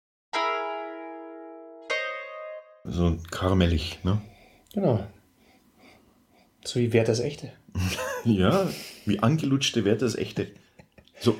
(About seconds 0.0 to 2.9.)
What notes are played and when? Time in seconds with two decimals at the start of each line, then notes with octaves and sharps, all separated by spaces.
0.33 E4 G#4 A#4 B5
1.90 C5 C#5 D#5 C#6